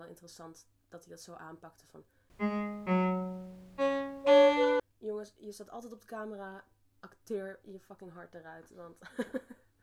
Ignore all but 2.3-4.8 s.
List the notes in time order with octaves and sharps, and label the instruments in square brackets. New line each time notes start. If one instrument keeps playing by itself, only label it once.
[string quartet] G#3
F#3
C#4
[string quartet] D4 [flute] C#5
[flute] B4